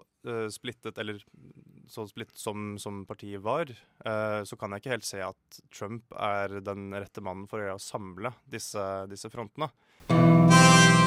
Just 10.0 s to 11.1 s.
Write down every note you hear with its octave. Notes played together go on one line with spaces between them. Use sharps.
B1 E3
C4 G4 C5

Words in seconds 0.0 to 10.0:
uh, splittet, eller så splittet som, som partiet var, uh, så kan jeg ikke helt se at Trump er den rette mannen for å samle disse, disse frontene.